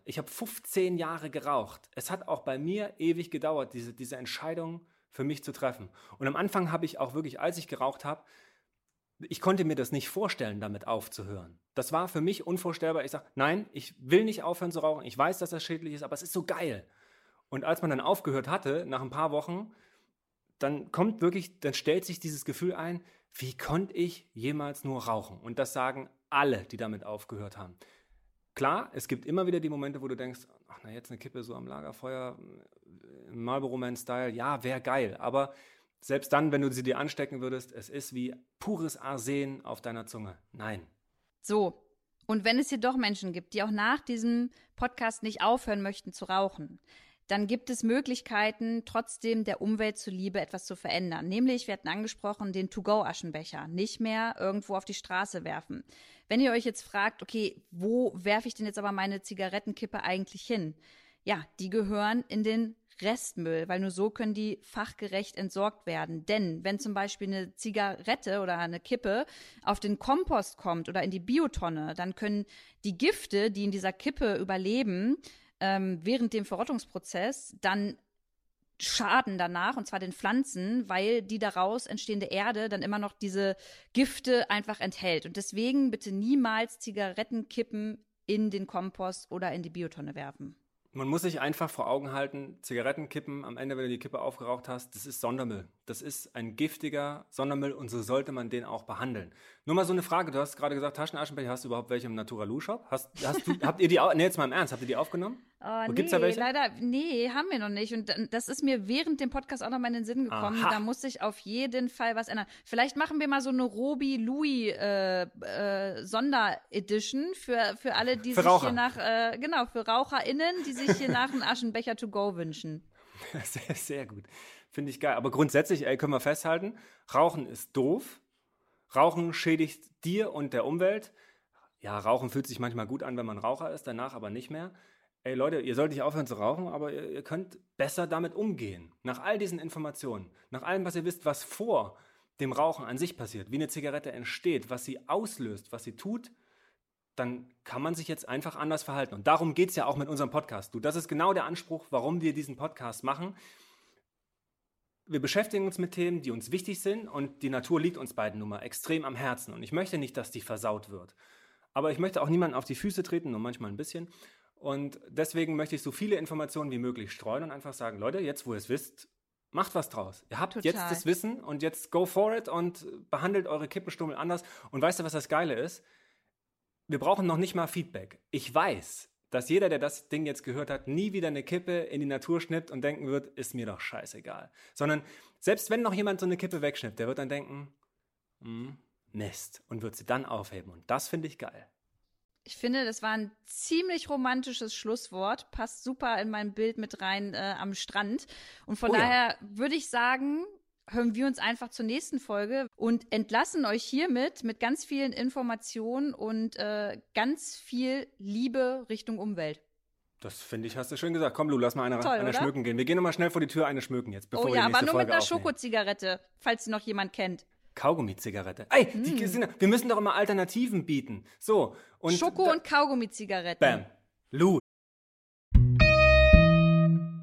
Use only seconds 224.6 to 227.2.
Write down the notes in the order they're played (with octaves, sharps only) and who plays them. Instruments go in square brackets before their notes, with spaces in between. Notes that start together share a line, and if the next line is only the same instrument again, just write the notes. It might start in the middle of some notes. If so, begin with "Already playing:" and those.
[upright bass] B2
[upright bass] C2 [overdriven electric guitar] D#5
[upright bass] E3